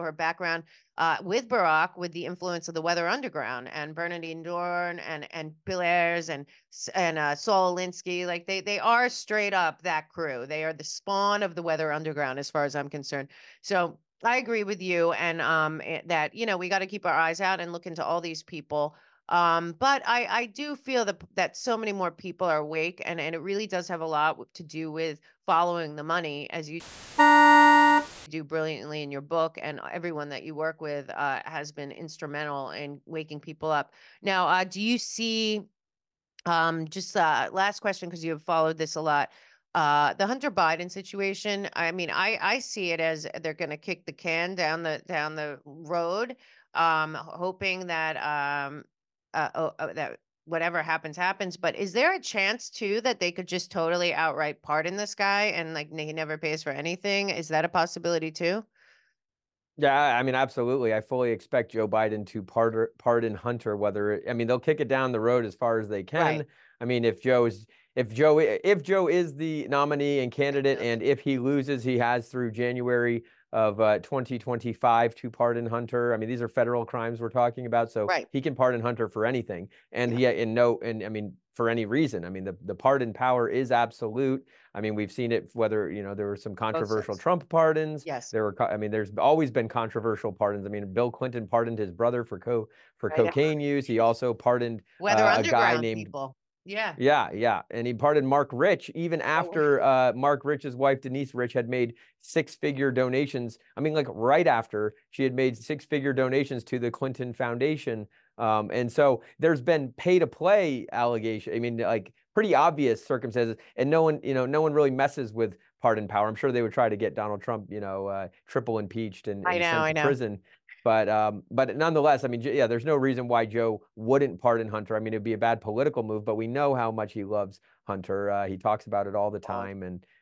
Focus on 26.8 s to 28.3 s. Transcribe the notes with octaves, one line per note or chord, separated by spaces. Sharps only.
D4 A#5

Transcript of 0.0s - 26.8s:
her background uh, with barack with the influence of the weather underground and Bernardine Dohrn and and bill ayers and and uh, saul alinsky. Like they they are straight up that crew. They are the spawn of the weather underground as far as i'm concerned. So I agree with you, and um, that you know we got to keep our eyes out and look into all these people um, but I, I do feel that that so many more people are awake, and, and it really does have a lot to do with following the money, as you